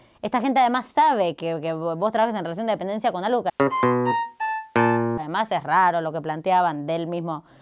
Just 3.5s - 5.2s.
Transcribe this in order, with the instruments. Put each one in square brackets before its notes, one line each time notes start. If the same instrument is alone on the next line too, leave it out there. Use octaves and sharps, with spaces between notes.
[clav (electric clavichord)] C#3
[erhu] C6
[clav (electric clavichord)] B2
[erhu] A#5
A5
[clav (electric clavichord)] A#2 [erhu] A5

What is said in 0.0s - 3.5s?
esta gente además sabe que, que vos trabajas en relación de dependencia con algo que